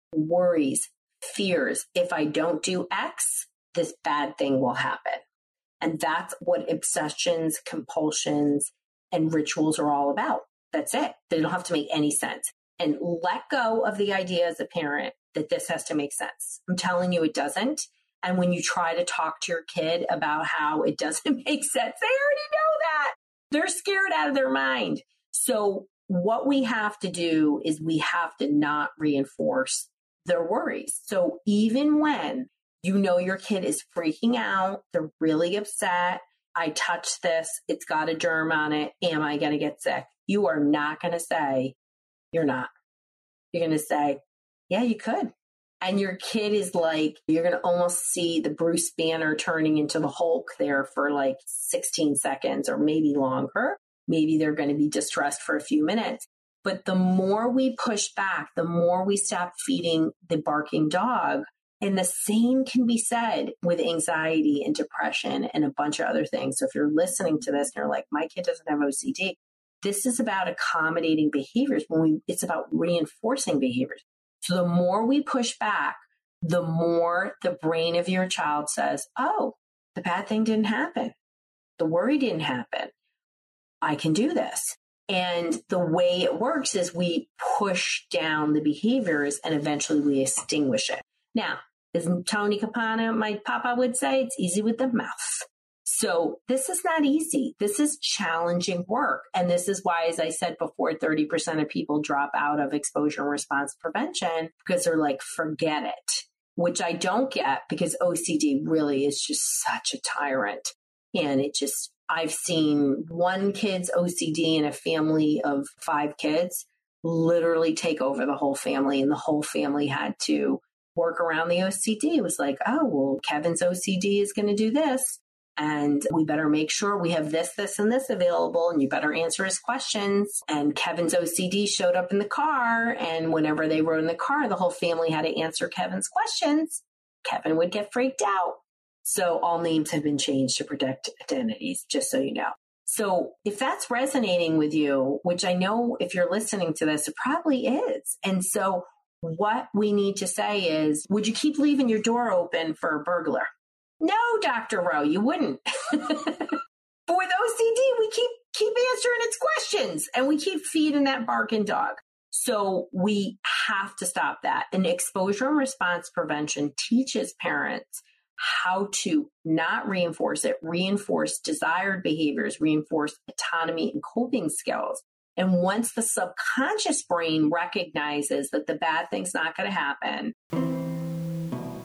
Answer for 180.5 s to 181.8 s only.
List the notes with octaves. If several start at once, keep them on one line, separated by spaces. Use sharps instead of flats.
E3 C4
C2 B2